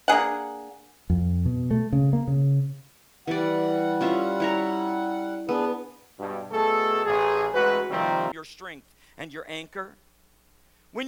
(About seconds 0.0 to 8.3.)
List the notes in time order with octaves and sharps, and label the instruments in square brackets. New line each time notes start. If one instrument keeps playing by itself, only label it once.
[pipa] A#3 D4 G#4 F#5
[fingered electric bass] F2
B2
A3
C#3
A#3
C#3
[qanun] E3 D5 [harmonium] G3 F#5
[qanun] C#4 F4 E5
E4 C#5 A#5
[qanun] B3 [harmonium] D4 G#4 B4
[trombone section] G2 B2
B2 A3 G#4 A4
A1 G#4
A1 G#3 F#4 B4
C3 D#3 F3 G3 A#3 C4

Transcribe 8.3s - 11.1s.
your strength and your anchor. When